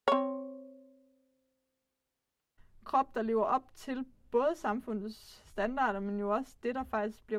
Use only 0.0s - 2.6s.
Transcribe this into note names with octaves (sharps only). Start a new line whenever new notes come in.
C4 C#5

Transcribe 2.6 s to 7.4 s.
krop, der lever op til både samfundets standarder, men jo også det, der faktisk bliver